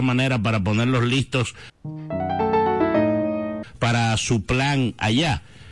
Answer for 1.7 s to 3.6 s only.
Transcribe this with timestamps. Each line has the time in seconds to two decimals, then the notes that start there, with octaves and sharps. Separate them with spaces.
1.84 D#3
2.10 F#2 E5
2.20 F#5
2.30 G5
2.39 A3 A4 A5
2.53 A4 A5
2.66 A3 F#4 F#5
2.80 E4 E5
2.94 A2 D#4 D#5
3.21 A2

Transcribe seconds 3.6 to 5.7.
para su plan allá.